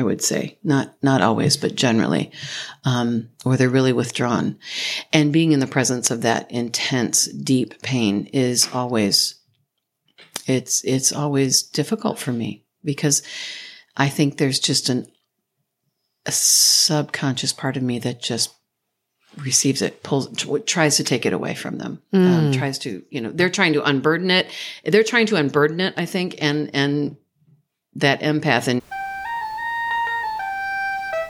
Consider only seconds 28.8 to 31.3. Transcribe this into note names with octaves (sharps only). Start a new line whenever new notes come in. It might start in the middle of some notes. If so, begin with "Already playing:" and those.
G5
A#5
A5
A#5
A#5
A#5
A5
G5
E5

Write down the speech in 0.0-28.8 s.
would say not not always, but generally, um, or they're really withdrawn. And being in the presence of that intense, deep pain is always it's it's always difficult for me because I think there's just an a subconscious part of me that just receives it, pulls, tries to take it away from them, um, Mm. tries to, you know, they're trying to unburden it. They're trying to unburden it, I think, and and that empath in